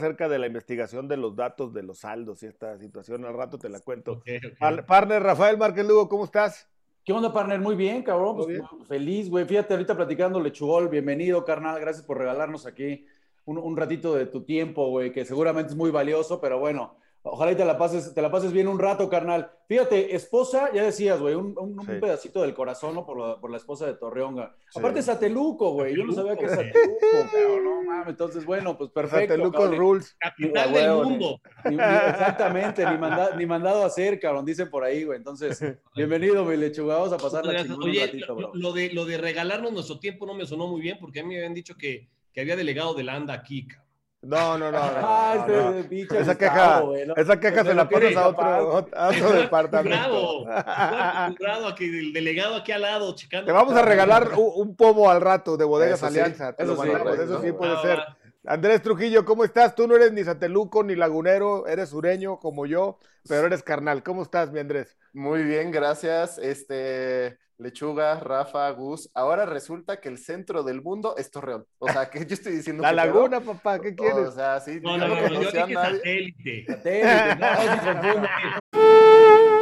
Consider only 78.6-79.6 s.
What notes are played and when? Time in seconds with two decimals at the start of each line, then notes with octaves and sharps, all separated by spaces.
78.77 A4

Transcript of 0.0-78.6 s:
acerca de la investigación de los datos de los saldos y esta situación. Al rato te la cuento. partner Rafael Márquez Lugo, ¿cómo estás? ¿Qué onda, partner? Muy bien, cabrón. Pues, feliz, güey. Fíjate, ahorita platicando Lechugol. Bienvenido, carnal. Gracias por regalarnos aquí un, un ratito de tu tiempo, güey, que seguramente es muy valioso, pero bueno, Ojalá y te la pases, te la pases bien un rato, carnal. Fíjate, esposa, ya decías, güey, un, pedacito del corazón, ¿no? Por la, por la esposa de Torreonga. Aparte es Sateluco, güey. Yo no sabía que es Sateluco, no mames. Entonces, bueno, pues perfecto. Sateluco Rules. Capital del mundo. exactamente, ni, ni, mandado a hacer, cabrón, dicen por ahí, güey. Entonces, bienvenido, mi lechuga. Vamos a pasar la chingada un ratito, bro. Lo de, lo de regalarnos nuestro tiempo no me sonó muy bien porque a mí me habían dicho que, que había delegado de la ANDA aquí, cabrón. No, no, no. esa, queja, esa queja se la pones a otro, a otro departamento. Bravo, bravo, aquí, el delegado aquí al lado, checando. Te vamos a regalar un, pomo al rato de Bodegas Alianza. eso, sí, eso sí puede ser. Andrés Trujillo, ¿cómo estás? Tú no eres ni sateluco ni lagunero, eres sureño como yo, pero eres carnal. ¿Cómo estás, mi Andrés? Muy bien, gracias. Este, Lechuga, Rafa, Gus. Ahora resulta que el centro del mundo es Torreón. O sea, que yo estoy diciendo. La laguna, papá, ¿qué quieres? O sea, sí. No, no, no, no, yo dije satélite. Satélite. No,